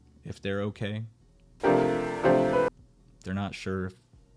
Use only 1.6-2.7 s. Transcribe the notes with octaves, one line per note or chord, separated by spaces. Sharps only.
C3 F3 A3 D4 G4 A#4
C3 F3 A3 D4 G4 C5
B4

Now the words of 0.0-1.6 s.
if they're okay.